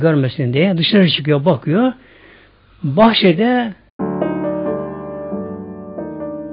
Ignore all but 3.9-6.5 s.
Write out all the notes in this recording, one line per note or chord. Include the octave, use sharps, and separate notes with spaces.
D2 D3 F#3
D#4
D4
D2 D3 G3 D4
G2 F#3 A3
D#2 D#3 A3 D#4
D4